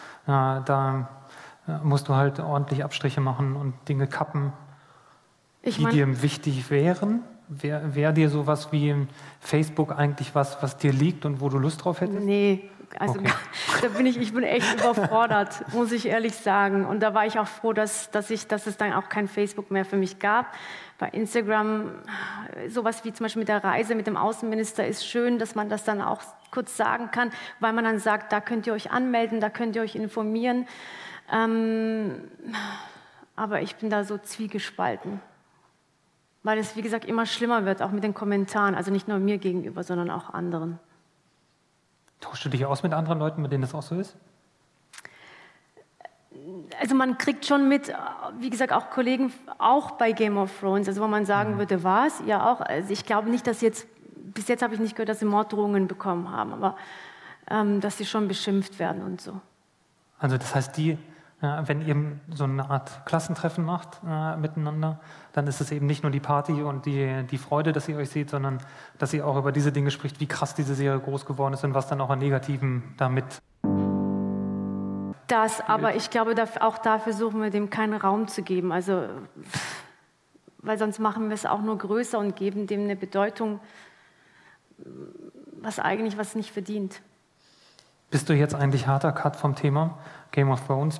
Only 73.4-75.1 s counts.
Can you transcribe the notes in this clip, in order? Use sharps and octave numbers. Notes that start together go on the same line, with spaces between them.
G2 D3 B3